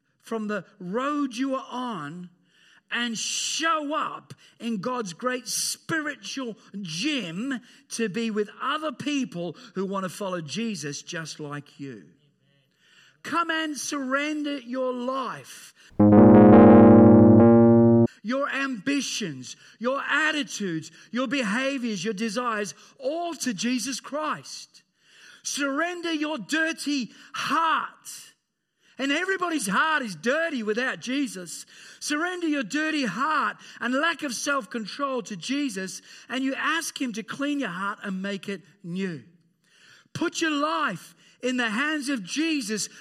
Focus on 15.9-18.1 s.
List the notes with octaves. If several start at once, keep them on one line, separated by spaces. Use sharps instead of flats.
G#2
G#2
A#2
G#2
A#2
A#2
A#2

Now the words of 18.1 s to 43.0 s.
your ambitions, your attitudes, your behaviors, your desires, all to Jesus Christ. Surrender your dirty heart and everybody's heart is dirty without Jesus. Surrender your dirty heart and lack of self control to Jesus, and you ask Him to clean your heart and make it new. Put your life in the hands of Jesus,